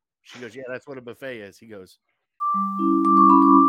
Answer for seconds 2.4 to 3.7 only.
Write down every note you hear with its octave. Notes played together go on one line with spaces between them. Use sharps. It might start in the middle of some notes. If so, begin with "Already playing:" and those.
Already playing: D6
G3
C#4 E4
G3 D6
C#6
C#4 E4 B5
D6